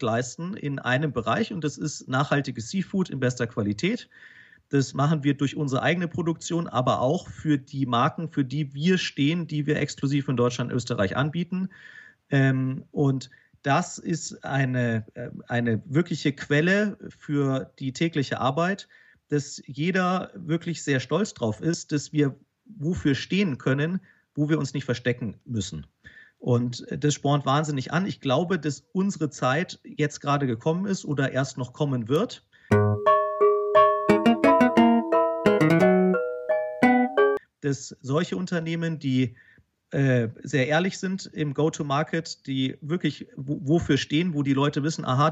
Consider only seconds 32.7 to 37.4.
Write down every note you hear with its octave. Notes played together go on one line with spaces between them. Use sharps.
G#2 G#4
D#5 A#5 C#6
G#4
D#5 A#5 C#6
G#3 E4
A#3
C#4 A#4 E5 B5
B3
A#3 E4
A#4 E5 B5
G#3 B4
D#3
E3
F#3 D#5 G#5
B4
D#5 G#5
B3 C#4
G#4 C#5 G#5